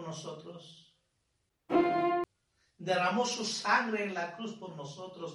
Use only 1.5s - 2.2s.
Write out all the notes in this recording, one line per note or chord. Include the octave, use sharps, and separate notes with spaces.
F4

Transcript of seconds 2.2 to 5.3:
derramó su sangre en la cruz por nosotros,